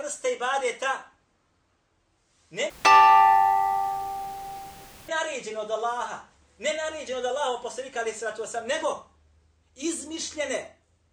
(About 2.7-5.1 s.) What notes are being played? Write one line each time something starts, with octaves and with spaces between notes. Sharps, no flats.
G4 A5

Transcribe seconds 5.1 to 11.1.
naređene od Allaha, ne naređene od Allaha poslanika ali sratu osam, nego izmišljene